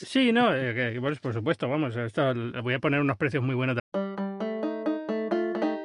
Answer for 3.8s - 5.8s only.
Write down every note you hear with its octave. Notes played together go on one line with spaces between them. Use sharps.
G3
G3
A3
D#4
D#4
A3
A3 F4
A3
D#4 G4